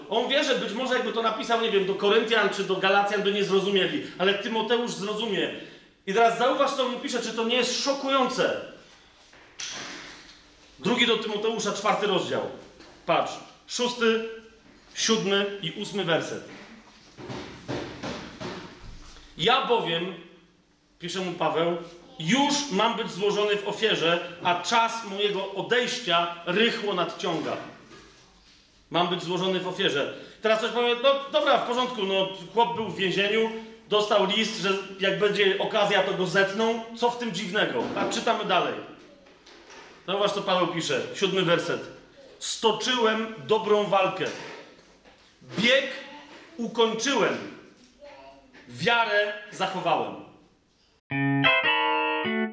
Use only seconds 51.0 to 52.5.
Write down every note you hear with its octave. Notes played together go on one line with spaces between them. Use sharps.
C#3
B4 C5 E5 G5
D#4 A#4 C#5 A5 B5
A3 F#4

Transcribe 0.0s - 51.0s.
On wie, że być może jakby to napisał, nie wiem, do Koryntian czy do Galacjan by nie zrozumieli, ale Tymoteusz zrozumie. I teraz zauważ, co mu pisze, czy to nie jest szokujące. Drugi do Tymoteusza, czwarty rozdział. Patrz, szósty, siódmy i ósmy werset. Ja bowiem, pisze mu Paweł, już mam być złożony w ofierze, a czas mojego odejścia rychło nadciąga. Mam być złożony w ofierze. Teraz ktoś powie, no dobra, w porządku, no chłop był w więzieniu, dostał list, że jak będzie okazja, to go zetną. Co w tym dziwnego? A czytamy dalej. Zauważ, co Paweł pisze. Siódmy werset. Stoczyłem dobrą walkę. Bieg ukończyłem. Wiarę zachowałem.